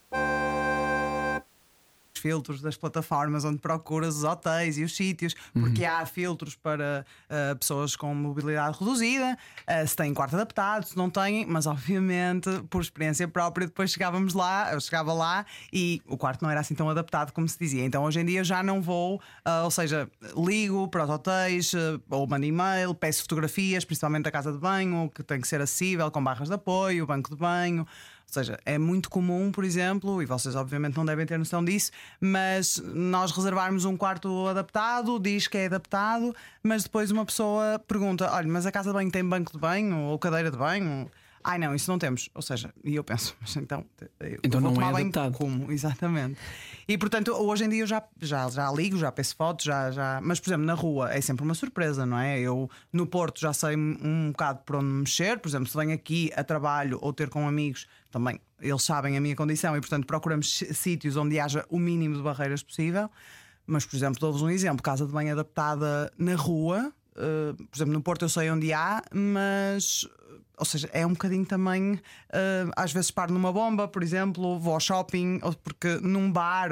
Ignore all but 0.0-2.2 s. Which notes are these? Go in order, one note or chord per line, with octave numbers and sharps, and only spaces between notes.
D2 C5 G5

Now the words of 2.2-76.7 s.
filtros das plataformas onde procuras os hotéis e os sítios, porque há filtros para uh, pessoas com mobilidade reduzida, uh, se têm quarto adaptado, se não têm, mas obviamente, por experiência própria, depois chegávamos lá, eu chegava lá e o quarto não era assim tão adaptado como se dizia. Então hoje em dia já não vou, uh, ou seja, ligo para os hotéis, ou mando e-mail, peço fotografias, principalmente da casa de banho, que tem que ser acessível, com barras de apoio, banco de banho. Seja, é muito comum, por exemplo, e vocês obviamente não devem ter noção disso, mas nós reservarmos um quarto adaptado, diz que é adaptado, mas depois uma pessoa pergunta: olha, mas a casa de banho tem banco de banho ou cadeira de banho? Ai não, isso não temos. Ou seja, e eu penso, mas então. eu Então não é adaptado. Como? Exatamente. E portanto, hoje em dia eu já, já, já ligo, já peço fotos, já, já. Mas, por exemplo, na rua é sempre uma surpresa, não é? Eu no Porto já sei um bocado por onde mexer, por exemplo, se venho aqui a trabalho ou ter com amigos, também eles sabem a minha condição e, portanto, procuramos sí- sítios onde haja o mínimo de barreiras possível. Mas, por exemplo, dou-vos um exemplo: casa de banho adaptada na rua. Uh, por exemplo, no Porto eu sei onde há, mas, ou seja, é um bocadinho também. uh, às vezes paro numa bomba, por exemplo, vou ao shopping, ou porque num bar